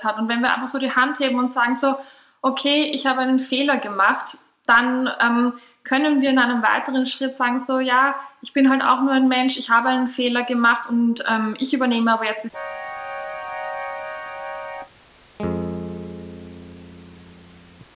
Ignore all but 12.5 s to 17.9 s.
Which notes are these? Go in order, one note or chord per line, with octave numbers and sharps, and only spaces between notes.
C#5 D#5 F#5 G5 A#5
F2 G#3